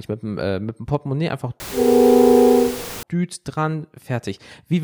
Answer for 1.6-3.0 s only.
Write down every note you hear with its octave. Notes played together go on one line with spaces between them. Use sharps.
B3 G4 G#4 A#4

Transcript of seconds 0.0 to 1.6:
ich, mit dem, äh, mit dem Portemonnaie einfach